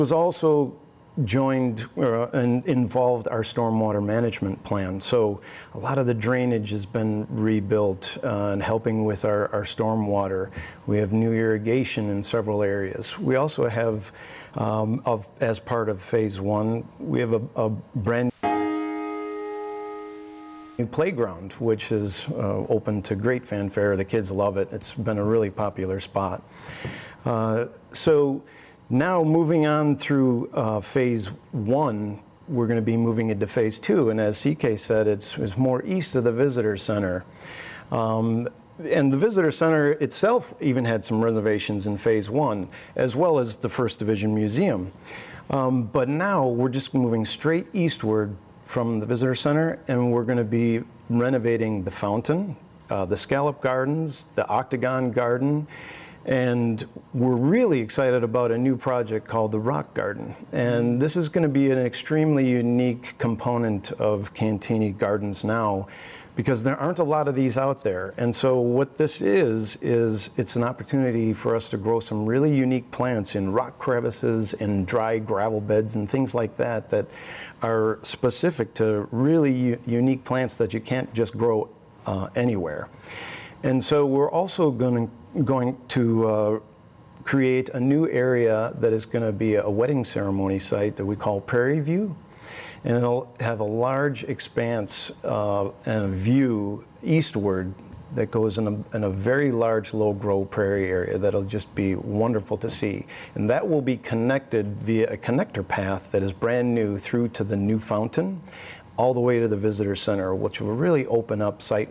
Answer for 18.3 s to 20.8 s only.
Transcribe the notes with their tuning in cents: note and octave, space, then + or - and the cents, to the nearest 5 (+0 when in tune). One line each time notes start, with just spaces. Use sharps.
D#4 +0 G#4 +0 F5 +0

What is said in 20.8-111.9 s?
new playground, which is uh, open to great fanfare. The kids love it. It's been a really popular spot. Uh, so now moving on through uh, phase one, we're going to be moving into phase two. And as CK said, it's, it's more east of the visitor center. Um, and the visitor center itself even had some renovations in phase one, as well as the First Division Museum. Um, but now we're just moving straight eastward from the visitor center, and we're going to be renovating the fountain, uh, the scallop gardens, the octagon garden, And we're really excited about a new project called the Rock Garden. And this is going to be an extremely unique component of Cantigny Gardens now because there aren't a lot of these out there. And so what this is is it's an opportunity for us to grow some really unique plants in rock crevices and dry gravel beds and things like that that are specific to really unique plants that you can't just grow uh, anywhere. And so we're also going to, going to uh, create a new area that is going to be a wedding ceremony site that we call Prairie View and it'll have a large expanse uh, and a view eastward that goes in a, in a very large low grow prairie area that'll just be wonderful to see. And that will be connected via a connector path that is brand new through to the new fountain all the way to the visitor center, which will really open up sight